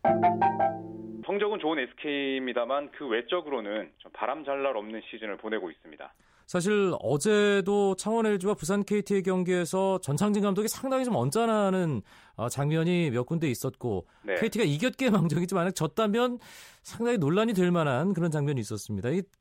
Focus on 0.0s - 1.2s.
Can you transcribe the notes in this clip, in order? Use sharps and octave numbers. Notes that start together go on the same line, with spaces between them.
A2 F3 E5 G5
F5 A5
G5 A#5
E5 G5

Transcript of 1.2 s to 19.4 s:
성적은 좋은 SK입니다만 그 외적으로는 좀 바람 잘날 없는 시즌을 보내고 있습니다. 사실 어제도 창원 LG와 부산 KT의 경기에서 전창진 감독이 상당히 좀 언짢아하는 어, 장면이 몇 군데 있었고 네. KT가 이겼기에 망정이지 만약 졌다면 상당히 논란이 될 만한 그런 장면이 있었습니다.